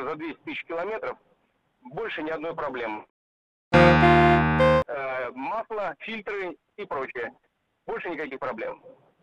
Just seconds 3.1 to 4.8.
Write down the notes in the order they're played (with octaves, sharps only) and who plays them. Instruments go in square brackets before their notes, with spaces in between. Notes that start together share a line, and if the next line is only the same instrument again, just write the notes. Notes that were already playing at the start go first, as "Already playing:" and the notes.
[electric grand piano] D#2 [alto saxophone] F3
[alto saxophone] F4
C5